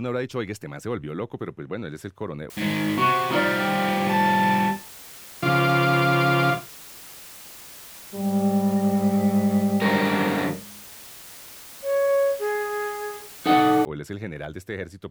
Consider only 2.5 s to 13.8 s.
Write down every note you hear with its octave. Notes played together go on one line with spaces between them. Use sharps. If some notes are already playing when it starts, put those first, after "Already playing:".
G#2 D#3
C3 F#4
F3 G3 D#4 F4 D5
G4
A5
C#3 F3 F4 F5 D6
G#2 G3
F#2 D3 A#4
C#5
G#4
D#4 A4 F#5 D#6